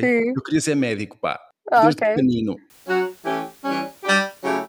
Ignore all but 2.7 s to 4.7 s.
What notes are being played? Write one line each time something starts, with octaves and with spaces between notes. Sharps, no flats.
F#3 C#4 F#4
E3 A3 C#4 G4
E3 G3 C#4
G3 D4 G4
C#3 F#3 A3 E4 G4